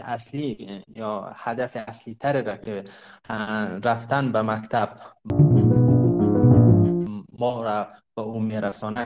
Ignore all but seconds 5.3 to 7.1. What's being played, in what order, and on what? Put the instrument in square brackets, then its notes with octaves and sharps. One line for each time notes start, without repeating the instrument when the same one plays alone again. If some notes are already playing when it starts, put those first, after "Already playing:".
Already playing: [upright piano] A#1
[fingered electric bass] D3 [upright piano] F3
[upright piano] G#2 [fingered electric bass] B2
[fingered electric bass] A#2
[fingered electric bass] B2 [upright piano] B3
[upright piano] A#1
F3
G#2
B3
[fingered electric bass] B2
[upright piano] A#1
[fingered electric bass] A#2
[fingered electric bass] G#2 [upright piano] F3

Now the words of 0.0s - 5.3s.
اصلی یا هدف اصلی تر را که رفتن به مکتب